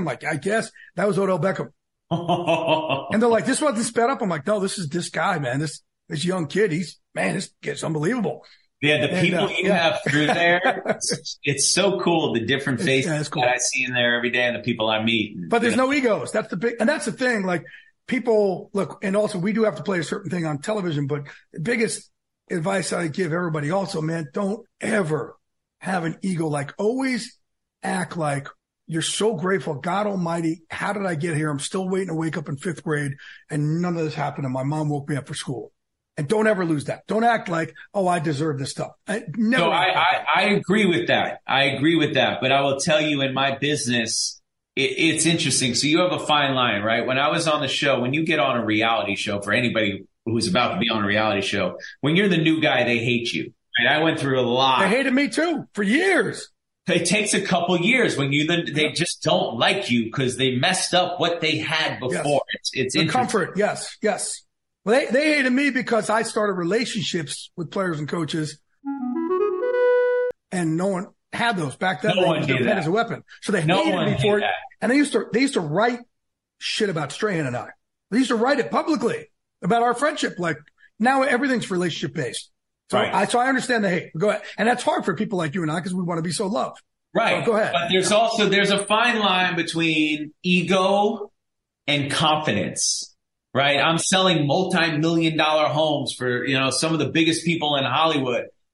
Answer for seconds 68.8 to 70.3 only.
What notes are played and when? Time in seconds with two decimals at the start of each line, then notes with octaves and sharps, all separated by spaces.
68.85 C#4
69.00 B3
69.15 E4
69.29 F#4
69.40 G#4
69.51 F#4
69.62 B4
69.73 B4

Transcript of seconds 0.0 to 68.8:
I'm like, I guess that was Odell Beckham. and they're like, this wasn't sped up. I'm like, no, this is this guy, man. This, this young kid. He's, man, this kid's unbelievable. Yeah, the And, people uh, you yeah. have through there, it's, it's so cool. The different faces yeah, cool. that I see in there every day and the people I meet. And, But there's know, no egos. That's the big, and that's the thing. Like people look, and also we do have to play a certain thing on television, but the biggest advice I give everybody also, man, don't ever have an ego. Like always act like you're so grateful. God almighty. How did I get here? I'm still waiting to wake up in fifth grade and none of this happened. And my mom woke me up for school. And don't ever lose that. Don't act like, oh, I deserve this stuff. I, never. So I, act like that. I, I agree with that. I agree with that. But I will tell you in my business, it, it's interesting. So you have a fine line, right? When I was on the show, when you get on a reality show for anybody who's about to be on a reality show, when you're the new guy, they hate you. Right? I went through a lot. They hated me too for years. it takes a couple years when you then they just don't like you because they messed up what they had before. It's it's The comfort. Yes. Yes. Well, they, they hated me because I started relationships with players and coaches